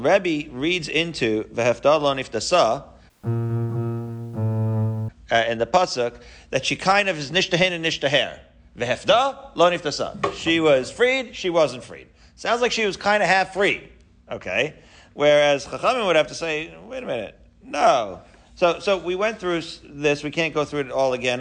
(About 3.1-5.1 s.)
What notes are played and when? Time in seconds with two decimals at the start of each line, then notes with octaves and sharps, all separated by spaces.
3.24 A#2
3.70 A#2
4.34 A2